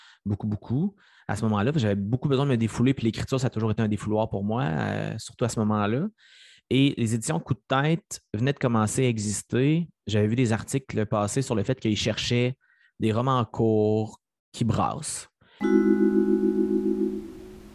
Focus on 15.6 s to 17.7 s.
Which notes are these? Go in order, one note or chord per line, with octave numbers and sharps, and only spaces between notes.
G#3 C4 D#4 E4 F#4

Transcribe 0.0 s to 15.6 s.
beaucoup, beaucoup. À ce moment-là, j'avais beaucoup besoin de me défouler, puis l'écriture, ça a toujours été un défouloir pour moi, euh, surtout à ce moment-là. Et les éditions Coup de tête venaient de commencer à exister. J'avais vu des articles passer sur le fait qu'ils cherchaient des romans courts qui brassent.